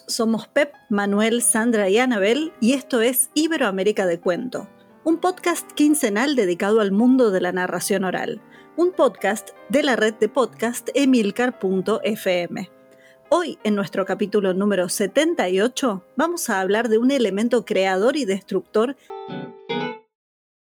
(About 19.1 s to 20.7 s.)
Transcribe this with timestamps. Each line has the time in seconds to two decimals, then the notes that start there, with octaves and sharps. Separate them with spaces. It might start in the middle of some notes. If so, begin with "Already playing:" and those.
Already playing: G4 A4
19.28 D#2 C#3 F#3 B3
19.69 D#2 C#3 F#3 B3 G#4 A#4
19.80 A4 B4